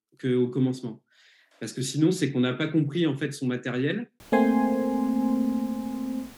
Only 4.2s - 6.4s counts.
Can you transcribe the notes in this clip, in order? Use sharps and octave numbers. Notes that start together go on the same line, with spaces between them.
A3 A#3 C4 C5 G#5 C6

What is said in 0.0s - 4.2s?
que au commencement. Parce que sinon, c'est qu'on n'a pas compris en fait son matériel.